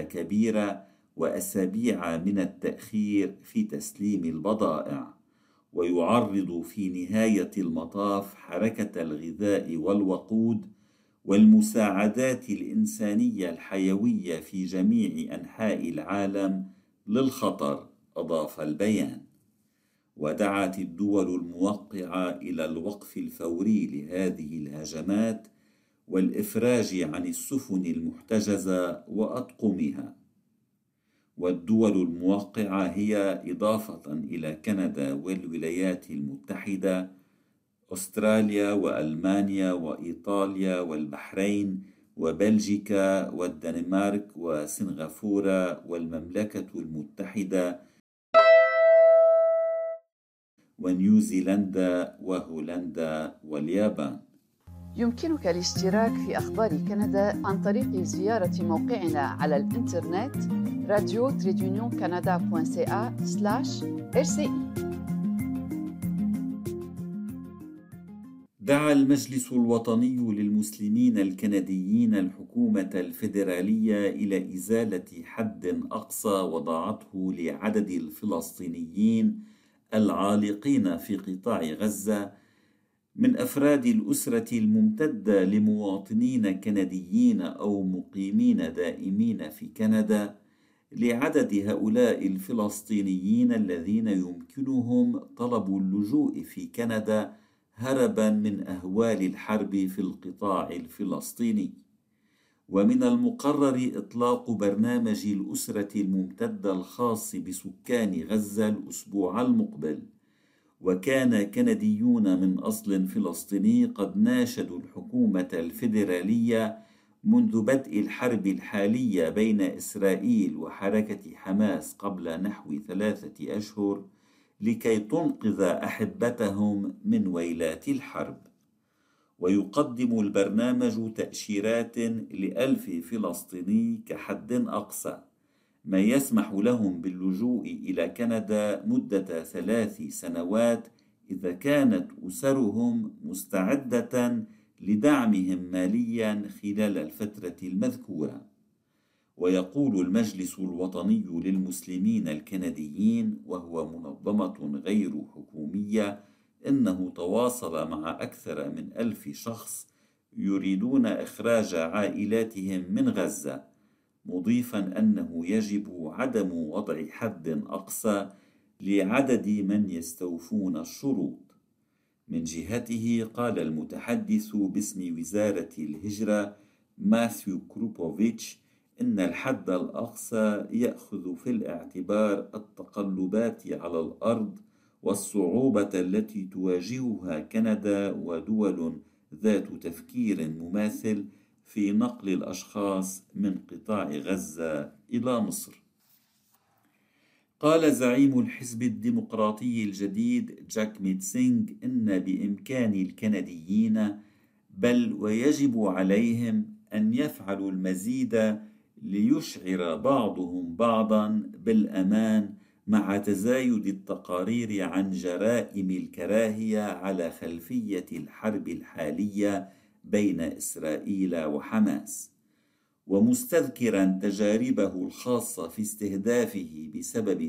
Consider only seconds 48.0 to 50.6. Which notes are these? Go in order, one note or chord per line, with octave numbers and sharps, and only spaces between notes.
C5 E5